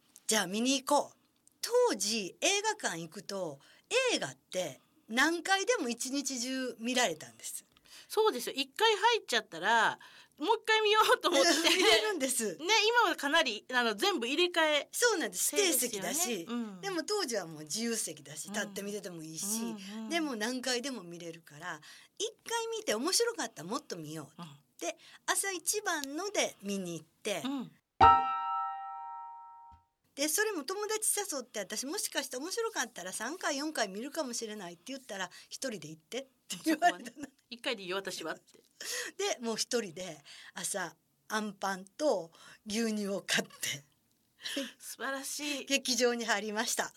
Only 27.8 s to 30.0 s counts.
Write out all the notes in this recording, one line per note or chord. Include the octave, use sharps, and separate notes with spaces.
G5 A#5 E6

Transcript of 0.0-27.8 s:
じゃあ見に行こう。当時映画館行くと映画って何回でも一日中見られたんです。そうですよ。一回入っちゃったらもう一回見ようと思って。見れるんです。ね今はかなりあの全部入れ替え。そうなんです。指定席だし、うん。でも当時はもう自由席だしうん。立って見ててもいいし、うんうんでも何回でも見れるから一回見て面白かったらもっと見よう、で朝一番ので見に行って、うん。